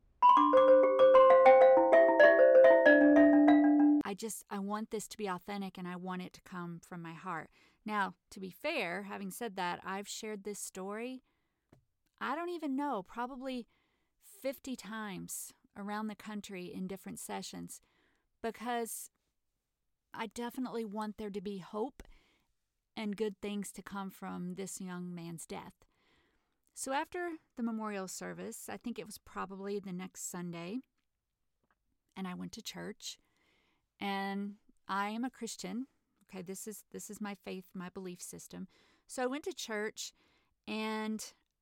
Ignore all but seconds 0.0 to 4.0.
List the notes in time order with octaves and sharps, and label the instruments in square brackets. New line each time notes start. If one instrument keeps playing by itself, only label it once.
[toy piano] B5
C6
D4 D6
C5 D6
C5
G4
C5 D6
C5 C6
C5 F5
C5 G5
C5 F5
E4
G4 E5
E4
D5
G4 E5
C5
C5
E5
E4
D4 D5
D4
D4 E5
D4
D4 F5
D4
D4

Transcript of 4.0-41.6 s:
I just I want this to be authentic and I want it to come from my heart. Now, to be fair, having said that, I've shared this story I don't even know, probably 50 times around the country in different sessions because I definitely want there to be hope and good things to come from this young man's death. So after the memorial service, I think it was probably the next Sunday, and I went to church. And I am a Christian. Okay, this is this is my faith, my belief system. So I went to church and